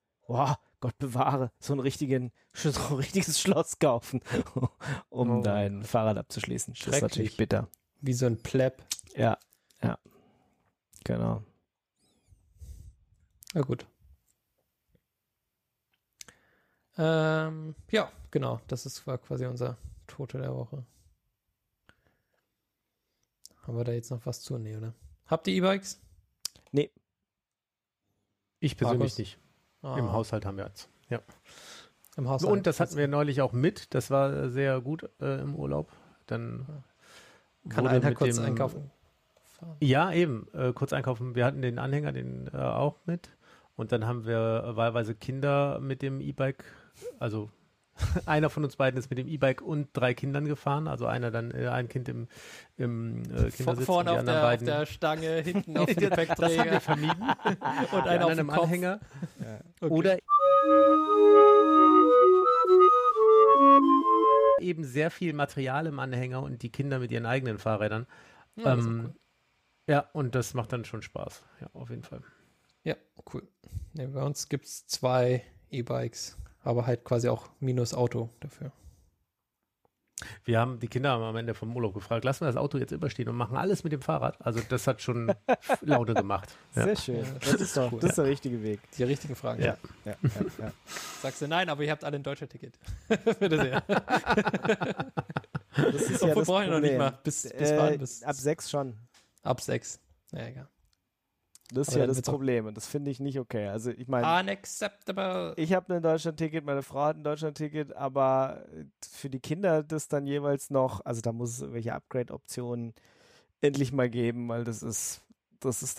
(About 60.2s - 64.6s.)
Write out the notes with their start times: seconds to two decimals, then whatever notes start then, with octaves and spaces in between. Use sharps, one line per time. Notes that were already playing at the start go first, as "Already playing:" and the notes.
60.30 D6
60.39 C#5 D#6
60.62 D#4
60.84 D#4
61.08 G#4
61.30 C#5
61.53 D#4
61.75 F#4
61.99 B4
62.21 F#4
62.44 B4 E6
62.66 F#4 E6
62.78 D#6
62.89 B4
63.12 A4 D6
63.20 C#6
63.26 D6
63.35 C#5
63.46 C#6
63.58 C#4
63.80 E4 C6
64.04 A4
64.26 C#5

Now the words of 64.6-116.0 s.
eben sehr viel Material im Anhänger und die Kinder mit ihren eigenen Fahrrädern. Ja, ähm, cool. Ja, und das macht dann schon Spaß. Ja, auf jeden Fall. Ja, cool. Nee, bei uns gibt's zwei E-Bikes, aber halt quasi auch minus Auto dafür. Wir haben, die Kinder haben am Ende vom Urlaub gefragt, lassen wir das Auto jetzt überstehen und machen alles mit dem Fahrrad. Also das hat schon Laune gemacht. Ja. sehr schön. Ja, Das ist doch, cool. das ist der richtige Weg. Die richtigen Fragen. Ja. Ja, ja, ja. Sagst du nein, aber ihr habt alle ein deutscher Ticket. Bitte sehr. Das ist ja Obwohl das brauchen wir noch nicht mal. Bis, bis äh, wann? Bis, ab sechs schon. ab sechs. Ja, egal. Das ist Aber ja das Problem und das finde ich nicht okay. Also ich meine, Unacceptable. ich habe ein Deutschland-Ticket, meine Frau hat ein Deutschland-Ticket, aber für die Kinder das dann jeweils noch, also da muss es irgendwelche Upgrade-Optionen endlich mal geben, weil das ist, das ist